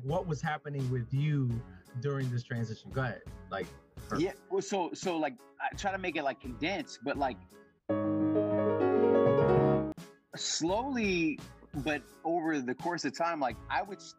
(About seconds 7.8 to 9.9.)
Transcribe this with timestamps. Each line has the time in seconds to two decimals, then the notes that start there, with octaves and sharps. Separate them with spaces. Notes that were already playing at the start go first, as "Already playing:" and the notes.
7.89 G#2 C#5
8.04 D#3
8.20 G#2
8.35 G#3 D#5
8.46 G#2 D#5
8.58 C#5
8.66 G#3 A#4
8.80 C#4 F#4
8.92 A#3 G#4
9.03 A#4
9.10 C#4 C#5
9.26 C#3 C#5
9.37 C#2 A#4
9.48 F#4
9.56 C#2 D#4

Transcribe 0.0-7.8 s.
What was happening with you during this transition? Go ahead. Like yeah. Well, so so like I try to make it like condensed, but like